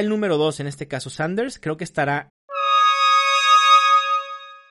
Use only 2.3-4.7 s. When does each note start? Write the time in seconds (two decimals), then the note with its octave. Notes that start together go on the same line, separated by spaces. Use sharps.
2.52 C#5 D#6